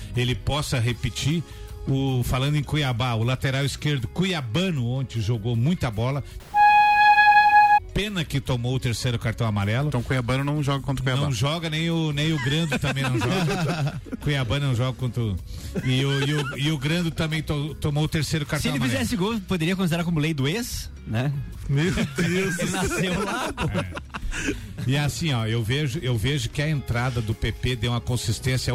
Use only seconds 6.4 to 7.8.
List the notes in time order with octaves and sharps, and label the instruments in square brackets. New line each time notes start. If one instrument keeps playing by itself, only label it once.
[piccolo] G#5